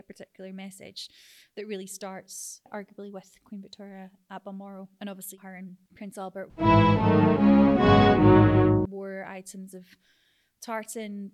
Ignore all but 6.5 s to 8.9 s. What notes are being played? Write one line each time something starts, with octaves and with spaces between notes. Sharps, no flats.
A1 G#2 E3 G#3 E4
G#2 D#3 F#3 A3
C#2 C#3 G#3 C#4
G#1 F#2 C#3 G#3 B3 F#4
A1 G#2 D#3 F#3